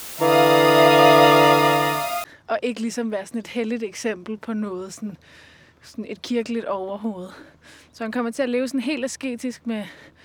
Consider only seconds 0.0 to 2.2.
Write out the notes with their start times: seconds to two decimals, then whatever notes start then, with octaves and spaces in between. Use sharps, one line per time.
0.21 D3 E3 D5 E5 F5 A#5 D#6